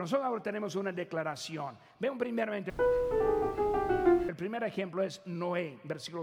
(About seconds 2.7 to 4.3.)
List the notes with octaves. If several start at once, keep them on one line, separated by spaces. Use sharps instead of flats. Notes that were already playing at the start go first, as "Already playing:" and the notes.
B4
A4
G4
G#4
G4
G#4
G4
F#4
F4